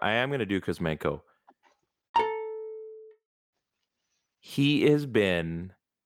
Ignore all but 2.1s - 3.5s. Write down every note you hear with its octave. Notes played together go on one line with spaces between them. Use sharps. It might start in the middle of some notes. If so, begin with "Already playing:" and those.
A4 A#5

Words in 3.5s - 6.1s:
He has been